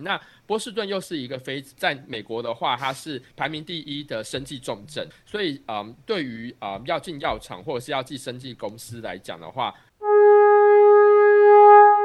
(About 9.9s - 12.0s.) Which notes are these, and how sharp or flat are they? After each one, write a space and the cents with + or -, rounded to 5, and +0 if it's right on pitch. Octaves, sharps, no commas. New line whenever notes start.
G#4 -5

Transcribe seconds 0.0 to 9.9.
那波士顿又是一个非在美国的话，它是排名第一的生技重镇，所以嗯，对于啊要进药厂或者是要进生技公司来讲的话。